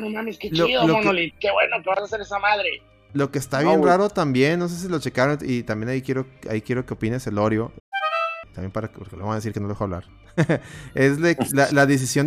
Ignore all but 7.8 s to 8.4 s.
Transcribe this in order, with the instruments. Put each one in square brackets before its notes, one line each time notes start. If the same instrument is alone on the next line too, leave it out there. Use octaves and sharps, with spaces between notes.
[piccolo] G5
D#5
E5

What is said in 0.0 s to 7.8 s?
no mames, qué Lo- chido, lo que- Monolith, qué bueno que vas a hacer esa madre. Lo que está bien raro también, no sé si lo checaron, y también ahí quiero, ahí quiero que opines el Oreo,